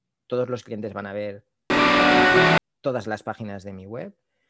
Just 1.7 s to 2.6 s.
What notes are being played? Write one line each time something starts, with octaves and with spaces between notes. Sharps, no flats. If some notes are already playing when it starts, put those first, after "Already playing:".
Already playing: B2 F#3 D4
D5
F#4
E3 D4 F#4